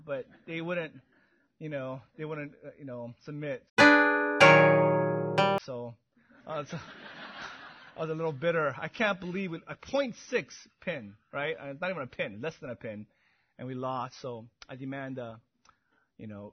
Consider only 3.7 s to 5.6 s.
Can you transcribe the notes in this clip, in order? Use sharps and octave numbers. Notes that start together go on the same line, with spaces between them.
D4 G#4 B4
A#2 D#3 F#3 G#4 A#4 C#5
G3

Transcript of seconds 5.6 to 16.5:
So I was a little bitter. I can't believe it. A 0.6 pin, right? Uh, not even a pin, less than a pin, and we lost. So I demand a, you know,